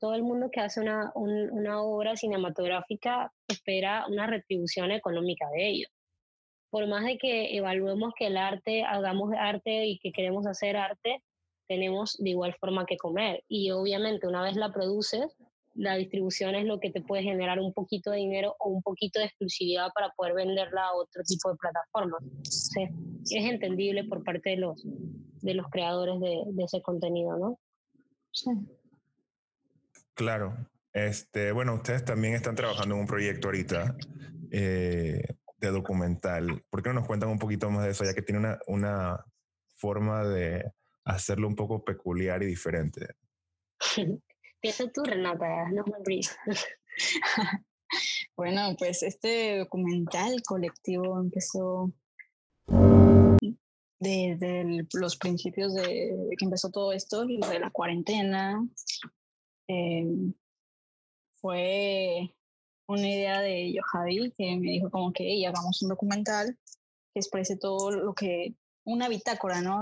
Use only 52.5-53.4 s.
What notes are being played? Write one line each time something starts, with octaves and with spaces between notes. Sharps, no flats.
F#1 G2